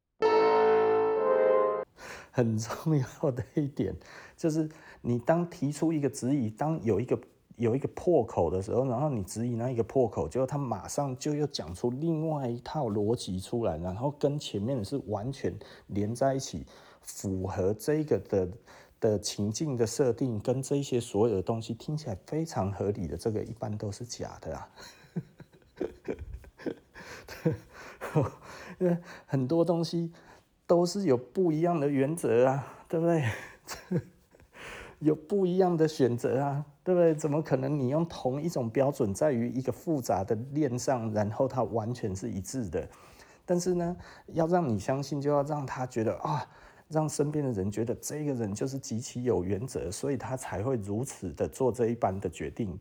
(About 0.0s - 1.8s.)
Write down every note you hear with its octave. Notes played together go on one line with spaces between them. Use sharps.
A1 A4 A#5
D#2 G#3 C5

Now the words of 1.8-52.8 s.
很重要的一点就是，你当提出一个质疑，当有一个。有一个破口的时候，然后你质疑那一个破口，结果他马上就又讲出另外一套逻辑出来，然后跟前面的是完全连在一起，符合这个的的情境的设定，跟这些所有的东西听起来非常合理的，这个一般都是假的啊。因为很多东西都是有不一样的原则啊，对不对？有不一样的选择啊。对不对？怎么可能？你用同一种标准，在于一个复杂的链上，然后它完全是一致的。但是呢，要让你相信，就要让他觉得啊，让身边的人觉得这个人就是极其有原则，所以他才会如此的做这一般的决定。